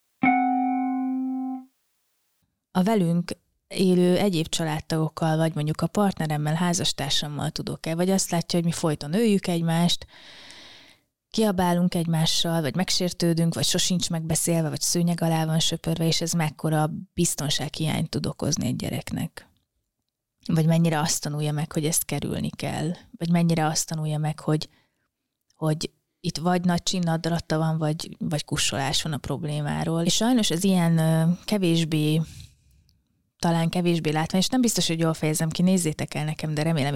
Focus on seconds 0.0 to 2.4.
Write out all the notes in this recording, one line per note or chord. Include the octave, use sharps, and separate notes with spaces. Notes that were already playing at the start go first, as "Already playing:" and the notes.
C4 F#5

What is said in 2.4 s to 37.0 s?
a velünk élő egyéb családtagokkal, vagy mondjuk a partneremmel, házastársammal tudok-e, vagy azt látja, hogy mi folyton öljük egymást, kiabálunk egymással, vagy megsértődünk, vagy sosincs megbeszélve, vagy szőnyeg alá van söpörve, és ez mekkora biztonsághiányt tud okozni egy gyereknek. Vagy mennyire azt tanulja meg, hogy ezt kerülni kell, vagy mennyire azt tanulja meg, hogy, hogy itt vagy nagy csinnaddratta van, vagy, vagy kussolás van a problémáról. És sajnos ez ilyen kevésbé talán kevésbé látvány, és nem biztos, hogy jól fejezem ki, nézzétek el nekem, de remélem